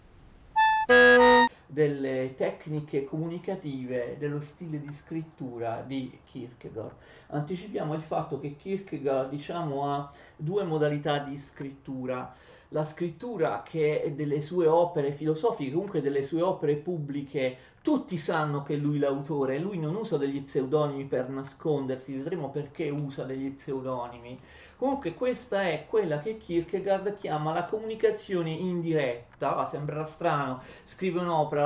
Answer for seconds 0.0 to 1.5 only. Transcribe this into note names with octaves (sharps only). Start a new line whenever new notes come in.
A5
B3 G#6
A#5